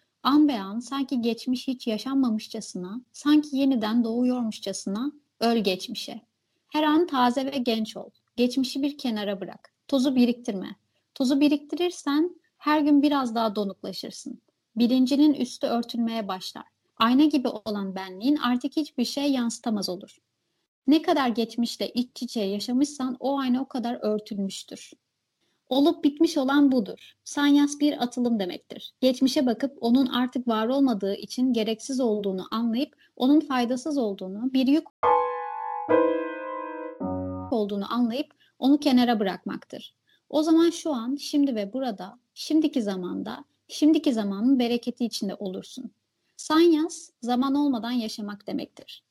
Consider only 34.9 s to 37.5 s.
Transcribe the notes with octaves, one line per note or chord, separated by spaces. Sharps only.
B4 G#5 A5 C6 C#6
D#4 E4 B4 C5
F#2